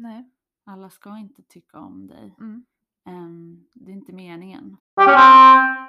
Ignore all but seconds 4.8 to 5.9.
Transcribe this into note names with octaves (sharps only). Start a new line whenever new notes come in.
G4
C#4
C4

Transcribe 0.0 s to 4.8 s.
Nej. Alla ska inte tycka om dig. Mm. Ehm, det är inte meningen,